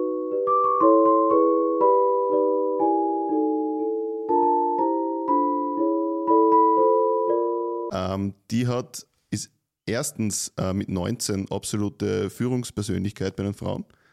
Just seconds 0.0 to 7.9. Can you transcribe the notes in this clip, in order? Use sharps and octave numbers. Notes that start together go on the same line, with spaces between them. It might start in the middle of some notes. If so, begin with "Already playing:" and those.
Already playing: D#4 F#4 B4 D5 C#6
G4 B4 D5
D6
C#6
E4 A4 C#5 C6
C6
E4 G#4 B4 D5 C#6
G4 B4 D5 B5
D#4 G4 B4 D5
E4 G4 A#4 D5 G#5
D#4 F#4 A4 D5
E4 A4 D5
D4 F4 A#4 A5
A#5
A5
E4 G4 C5 A#5
D4 F4 A4 C5 B5
E4 G#4 C#5
E4 A4 D5 B5
B5
F4 A4 C5
F4 A#4 D5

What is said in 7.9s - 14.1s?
Ähm, die hat, ist erstens äh, mit 19 absolute Führungspersönlichkeit bei den Frauen.